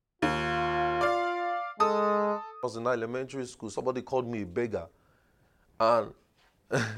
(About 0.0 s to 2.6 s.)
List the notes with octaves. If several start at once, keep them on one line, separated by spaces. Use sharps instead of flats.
D#2 F4
D5 F5
G#3 A4 D#6